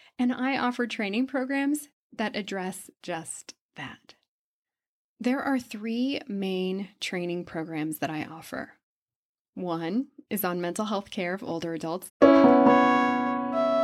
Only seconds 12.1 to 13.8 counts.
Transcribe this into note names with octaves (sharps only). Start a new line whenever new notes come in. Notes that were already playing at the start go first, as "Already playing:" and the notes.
C#4 E4
B3
B3 C#5
E5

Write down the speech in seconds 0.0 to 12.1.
and I offer training programs that address just that. There are three main training programs that I offer. One is on mental health care of older adults.